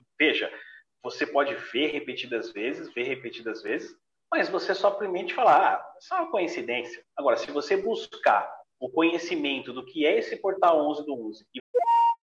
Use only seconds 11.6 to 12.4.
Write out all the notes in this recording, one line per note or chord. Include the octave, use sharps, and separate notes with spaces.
B4
F5
A#5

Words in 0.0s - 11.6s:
veja, você pode ver repetidas vezes, ver repetidas vezes, mas você só somente falar, ah, isso é uma coincidência. Agora, se você buscar o conhecimento do que é esse portal 11 do 11 e